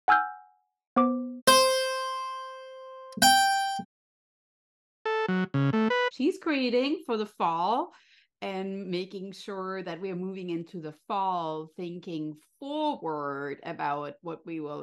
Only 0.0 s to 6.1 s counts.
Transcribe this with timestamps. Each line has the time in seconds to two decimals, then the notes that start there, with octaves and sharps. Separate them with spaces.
0.08 F#5 G#5 E6 F6 G6
0.96 B3 C5 D6
1.48 C5
3.22 G5
5.06 A4
5.28 F#3
5.54 C#3
5.73 A3
5.90 B4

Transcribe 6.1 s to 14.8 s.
she's creating for the fall and making sure that we are moving into the fall thinking forward about what we will